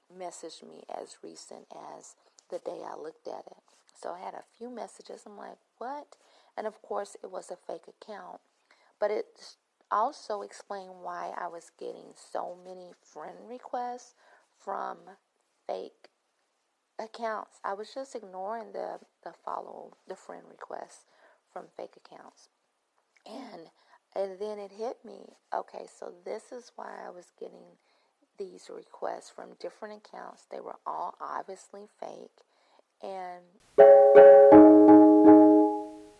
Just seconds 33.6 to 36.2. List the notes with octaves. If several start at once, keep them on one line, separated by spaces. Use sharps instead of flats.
G#4 C#5 E5 G5
G#4 C#5 E5 G5
D#4 G#4 D#5 G#5
D#4 G#4 D#5 G#5
D#4 G#4 D#5 G#5